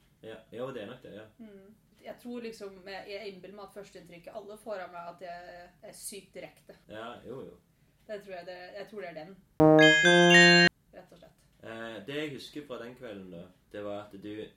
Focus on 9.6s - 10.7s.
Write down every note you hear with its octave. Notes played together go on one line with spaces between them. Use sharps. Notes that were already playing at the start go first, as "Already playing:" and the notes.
Already playing: D#3
G#6 C7 D#7 G7
F3 G6
A#6 C#7 F7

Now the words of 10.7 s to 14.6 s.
rett og slett. Eh, det jeg husker fra den kvelden, da, det var at du,